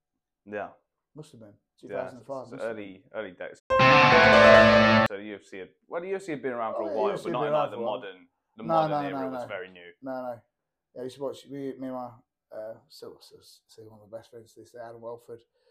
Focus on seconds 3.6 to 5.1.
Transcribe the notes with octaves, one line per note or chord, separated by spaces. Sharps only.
C5
C3
D3
B2
A2 B4
C5
D5
E5
D5